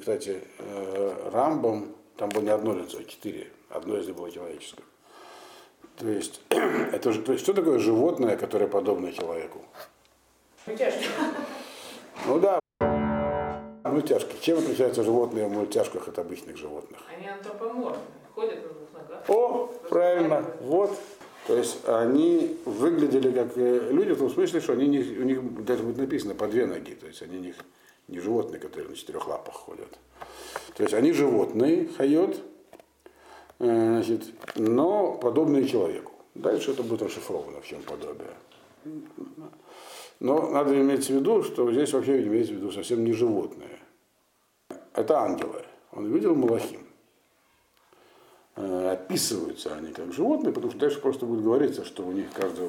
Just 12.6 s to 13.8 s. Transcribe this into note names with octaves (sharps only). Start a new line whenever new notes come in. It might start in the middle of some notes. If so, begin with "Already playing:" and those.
F1 D2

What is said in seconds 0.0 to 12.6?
кстати, э, Рамбом, там было не одно лицо, а четыре. Одно из них было человеческое. То есть, это же, то есть, что такое животное, которое подобно человеку? Мультяшки. Ну да,